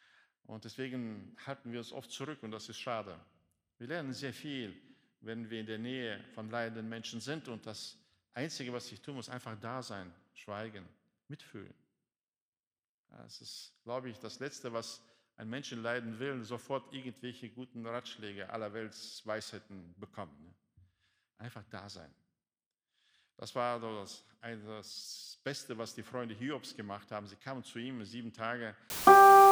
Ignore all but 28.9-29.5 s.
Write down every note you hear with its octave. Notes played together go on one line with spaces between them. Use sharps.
G4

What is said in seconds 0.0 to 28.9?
Und deswegen halten wir uns oft zurück und das ist schade. Wir lernen sehr viel wenn wir in der Nähe von leidenden Menschen sind. Und das Einzige, was ich tun muss, einfach da sein, schweigen, mitfühlen. Das ist, glaube ich, das Letzte, was ein Mensch leiden will, sofort irgendwelche guten Ratschläge aller Weltsweisheiten bekommen. Ne? Einfach da sein. Das war das, das Beste, was die Freunde Hiobs gemacht haben. Sie kamen zu ihm, sieben Tage